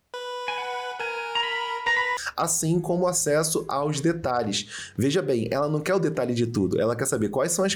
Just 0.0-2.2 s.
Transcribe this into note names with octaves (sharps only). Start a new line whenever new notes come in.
B4
G#5
F#5
A#4 G#5
A#5
B5
B4 A#5
B5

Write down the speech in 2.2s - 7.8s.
assim como acesso aos detalhes. Veja bem, ela não quer o detalhe de tudo, ela quer saber quais são as